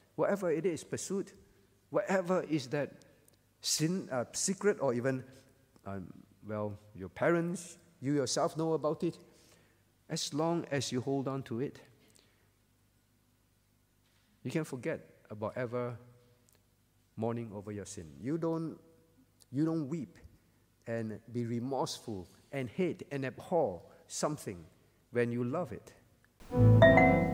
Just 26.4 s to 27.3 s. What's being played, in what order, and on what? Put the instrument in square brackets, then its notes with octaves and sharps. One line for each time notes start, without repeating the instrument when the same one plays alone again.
[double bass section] A1 A2 E3 B3
[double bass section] F#1 F#2 E3 G3 C4 [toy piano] E5
[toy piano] F#5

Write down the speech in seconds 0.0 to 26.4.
whatever it is, pursuit, whatever is that sin, uh, secret, or even, um, well, your parents, you yourself know about it, as long as you hold on to it, you can forget about ever mourning over your sin. You don't, you don't weep and be remorseful and hate and abhor something when you love it.